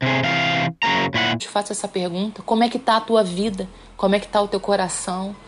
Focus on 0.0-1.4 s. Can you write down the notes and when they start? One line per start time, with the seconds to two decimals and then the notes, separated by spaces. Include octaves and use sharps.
0.02 C3 G#4
0.23 C3 E3 F5
0.83 F#2 C#3 F#3 A#3 A#5
1.14 A#2 E4 C5 F#5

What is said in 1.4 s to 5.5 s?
te faço essa pergunta: como é que está a tua vida? Como é que está o teu coração?